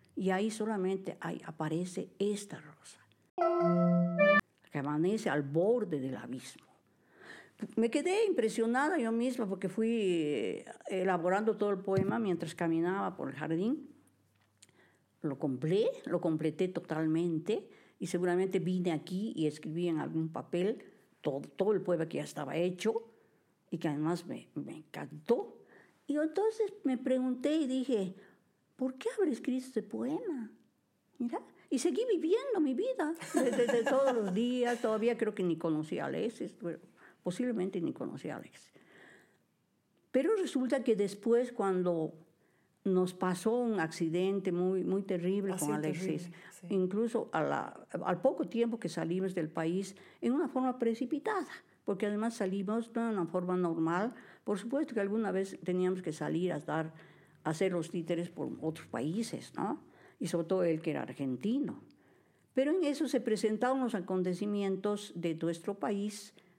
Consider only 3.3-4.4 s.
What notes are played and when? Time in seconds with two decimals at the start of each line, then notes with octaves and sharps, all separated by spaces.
3.38 F4 E5
3.60 F3 E5
4.18 G#3 D5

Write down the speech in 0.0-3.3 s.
Y ahí solamente hay, aparece esta rosa,